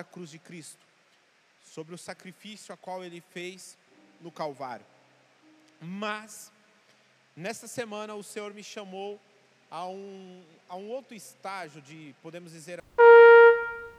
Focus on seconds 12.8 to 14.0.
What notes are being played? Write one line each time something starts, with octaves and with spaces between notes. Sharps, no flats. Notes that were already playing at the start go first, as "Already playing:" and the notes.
A#4